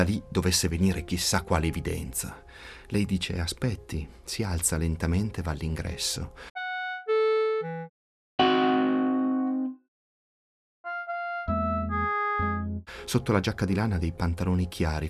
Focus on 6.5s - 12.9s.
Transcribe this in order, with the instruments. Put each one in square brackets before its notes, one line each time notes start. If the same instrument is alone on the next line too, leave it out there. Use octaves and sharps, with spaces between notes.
[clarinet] F#5
A4
E3
[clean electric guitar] C4 D#4 F#5 [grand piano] F#4
[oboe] F5
F5
[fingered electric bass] E2 G#3 A#3 [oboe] E5
[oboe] G#4
[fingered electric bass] F2 G#3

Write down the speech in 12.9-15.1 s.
Sotto la giacca di lana dei pantaloni chiari